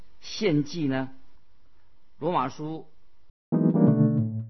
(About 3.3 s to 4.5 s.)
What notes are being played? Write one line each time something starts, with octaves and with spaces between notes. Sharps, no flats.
E3 F#3 G#3 A#3 B3 D#4
E3 G3 G#3 A#3 C#4 D4
B2 D3 D#3 A3 D4
A2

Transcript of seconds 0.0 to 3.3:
献祭呢？罗马书